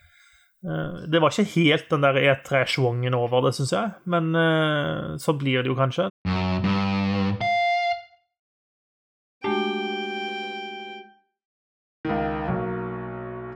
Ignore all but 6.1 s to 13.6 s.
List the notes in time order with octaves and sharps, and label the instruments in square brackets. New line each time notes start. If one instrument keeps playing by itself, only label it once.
[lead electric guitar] F#2
G2
F5
[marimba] G#3 A3 D4 [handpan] F#4 G4 [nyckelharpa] G5
[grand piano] C#2 D#3
B1 F#3 A#3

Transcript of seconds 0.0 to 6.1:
uh, Det var ikke helt den der E3-schwungen over det, syns jeg. Men uh, så blir det jo kanskje